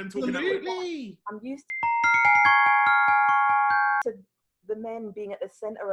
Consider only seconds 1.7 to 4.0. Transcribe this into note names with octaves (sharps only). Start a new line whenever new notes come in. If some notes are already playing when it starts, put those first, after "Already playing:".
Already playing: C7
A#5
F6 C7
C#7
G#5 C7
C7
C#6 G#6
G#5
F6
G#5
C#6
G#5
G6